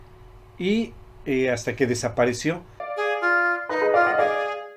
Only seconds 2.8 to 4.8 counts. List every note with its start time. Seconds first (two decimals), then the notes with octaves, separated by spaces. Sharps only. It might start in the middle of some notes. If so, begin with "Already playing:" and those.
Already playing: D5 F5
2.97 G#4
3.21 F4
3.69 D#4 B4 D#5
3.81 G#4 B4
3.94 F4 D5 F5
4.07 D#5 F#5
4.18 G#4 D5 F5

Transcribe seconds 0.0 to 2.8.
y hasta que desapareció.